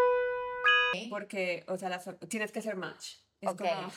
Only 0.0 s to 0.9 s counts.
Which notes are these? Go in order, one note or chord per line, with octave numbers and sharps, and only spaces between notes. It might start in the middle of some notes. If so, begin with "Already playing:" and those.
Already playing: B4
D#6 G#6 D#7 F#7